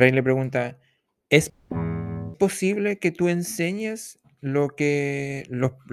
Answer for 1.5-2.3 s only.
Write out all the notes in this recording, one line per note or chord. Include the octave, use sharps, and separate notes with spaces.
E2 G#2 B3